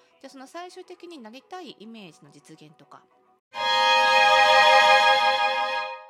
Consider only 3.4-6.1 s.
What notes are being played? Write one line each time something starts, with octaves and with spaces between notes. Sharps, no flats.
C5 D#5 G#5 A#5 C6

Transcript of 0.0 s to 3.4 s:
じゃあその最終的になりたいイメージの実現とか